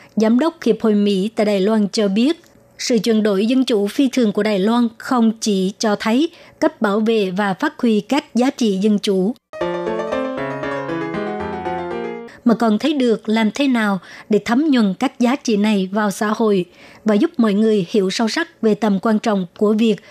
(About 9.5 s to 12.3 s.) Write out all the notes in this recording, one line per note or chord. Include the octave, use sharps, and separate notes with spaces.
D#5
F3 D5
D5
A3 C#5
D5
D#5
C4 D5
D5
C#3 E5
D#5
C#3 D5
C#5
C5
E3 B4
G#4
G#3 G4
F#4
F2 G4
F#4
F3 F#4
F4
A#3 G4
G#4